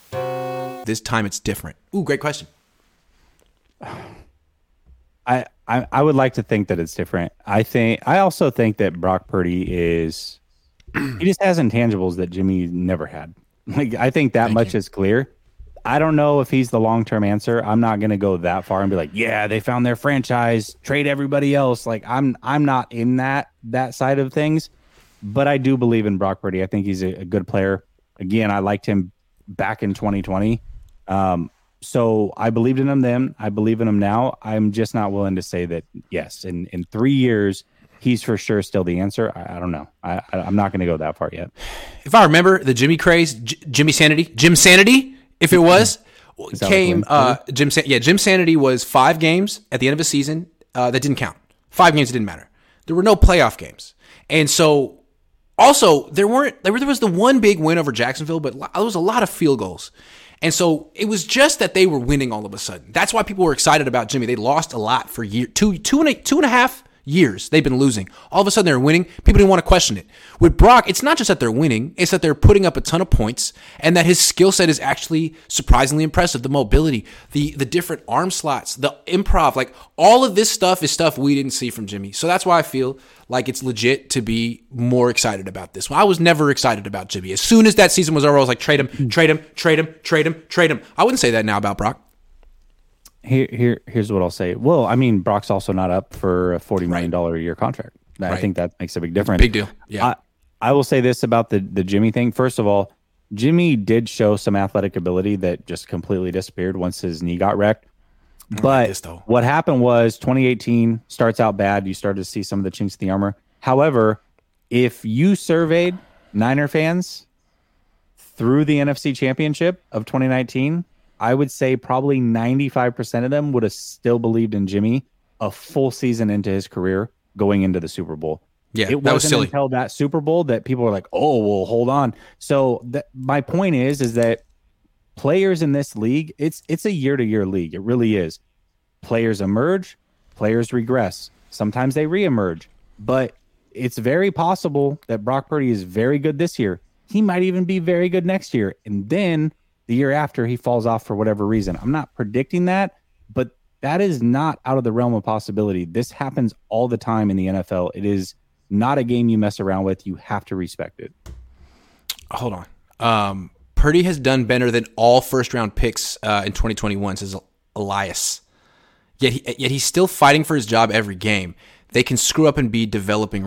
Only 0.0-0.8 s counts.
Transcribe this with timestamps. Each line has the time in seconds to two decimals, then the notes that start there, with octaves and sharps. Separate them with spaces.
0.13 C3 F#4